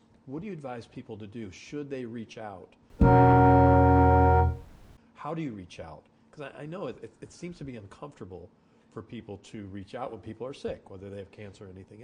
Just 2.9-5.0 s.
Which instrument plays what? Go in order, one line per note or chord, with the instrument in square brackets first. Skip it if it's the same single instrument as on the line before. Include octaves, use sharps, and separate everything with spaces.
[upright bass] E1 [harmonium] F#3 A#4 [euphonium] C#4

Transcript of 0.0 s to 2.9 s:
What do you advise people to do? Should they reach out?